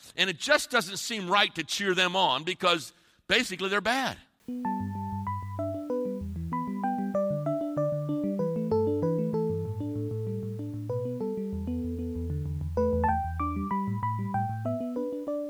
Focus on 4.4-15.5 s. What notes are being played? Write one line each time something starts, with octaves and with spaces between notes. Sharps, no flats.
B3
G3 A5
G2
G3
G2
G2 B5
G2
D4 E5
D4
B3 B4
G3
E2
E3
B3 B5
G3
B3 G5
G3
G3 D5
D3
D4 E5
D4
D3 D5
D3
D4
G3
E3 B4
A3
G2 A4
D4
E3 B4
A3
E3 A4
G2
A2
D4
A2
A2
G3
A2
D4
A2
B2 B4
B3
G3 A4
G3
E2
B3
E2
B3
E2
D3
E2
E2
A3 B4
E2
A5
E2 G5
E2
D4 D6
G3
G3 B5
A2
A2 B5
G3
A2 G5
A2
B3 E5
B3
D4 B4
D4
D4 D5